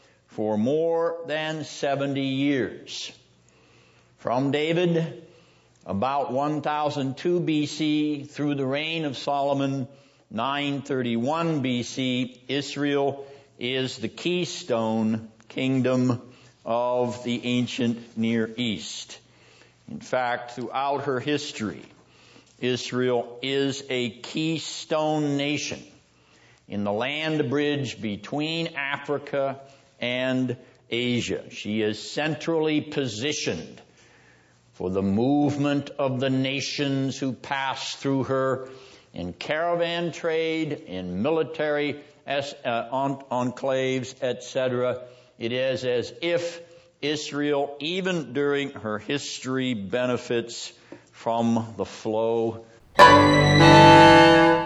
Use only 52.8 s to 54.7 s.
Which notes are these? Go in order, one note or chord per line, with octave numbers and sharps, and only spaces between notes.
G1 D3 B4 C#5 D5 B6
E3 D#5 A5